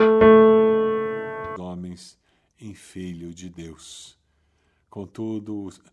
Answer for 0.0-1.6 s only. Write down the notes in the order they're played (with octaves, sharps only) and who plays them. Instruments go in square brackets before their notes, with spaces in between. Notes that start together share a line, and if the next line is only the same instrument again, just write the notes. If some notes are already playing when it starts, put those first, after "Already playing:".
Already playing: [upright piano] A3
A3